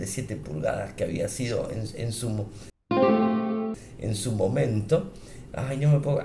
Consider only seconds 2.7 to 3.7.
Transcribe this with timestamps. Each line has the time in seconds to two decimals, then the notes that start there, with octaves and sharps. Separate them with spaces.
2.91 F4
2.97 C4
3.02 G4
3.08 A3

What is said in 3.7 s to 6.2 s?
en su momento. Ay, no me puedo.